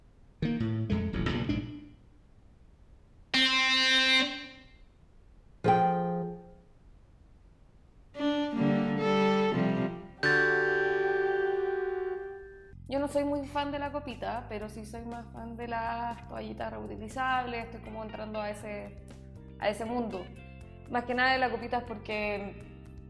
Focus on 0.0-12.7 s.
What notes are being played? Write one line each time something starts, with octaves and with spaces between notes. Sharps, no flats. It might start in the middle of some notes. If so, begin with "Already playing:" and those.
D#3 A#3
A2
F2 G#3 A3
D#1 A1 F2 F#3
B1 G2 A#2 C#3
A#1 G#2 D4
C4
F3 G#4 G5
D4
D3 G3 A#3
G3 A4
C3 F3 G3
D3 F#4 G4 G6 A6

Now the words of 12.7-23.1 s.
Yo no soy muy fan de la copita, pero sí soy más fan de las toallitas reutilizables, estoy como entrando a ese, a ese mundo. Más que nada de la copita es porque